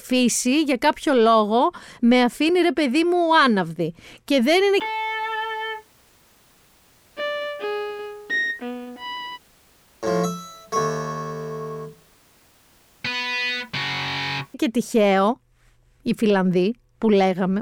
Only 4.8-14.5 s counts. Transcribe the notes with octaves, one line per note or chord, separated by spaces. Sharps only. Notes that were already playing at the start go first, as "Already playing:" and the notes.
A4
D5
G#4
A#6
B3
B5
A2 F3
E5
D#2 A3
B3 B4
C#3 F#4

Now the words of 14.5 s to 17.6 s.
και τυχαίο, οι Φιλανδοί, που λέγαμε